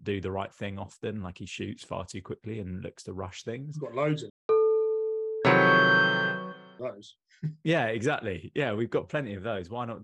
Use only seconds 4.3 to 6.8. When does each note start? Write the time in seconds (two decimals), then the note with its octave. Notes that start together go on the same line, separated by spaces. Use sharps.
4.49 A4
5.45 C3 D#3 F3 F#3 B4 C#5 G6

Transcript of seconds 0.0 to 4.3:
do the right thing often. Like he shoots far too quickly and looks to rush things. We've got loads of